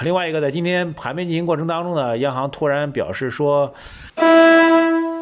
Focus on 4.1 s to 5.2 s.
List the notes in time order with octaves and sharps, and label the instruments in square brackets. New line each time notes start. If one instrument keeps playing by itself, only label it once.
[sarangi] E4